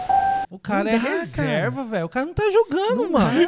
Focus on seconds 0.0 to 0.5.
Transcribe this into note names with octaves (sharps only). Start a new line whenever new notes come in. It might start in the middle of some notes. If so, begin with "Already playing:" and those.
Already playing: F#5
G5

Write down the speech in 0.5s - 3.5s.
O cara Não é dá, reserva, velho. O cara não tá jogando, Não mano.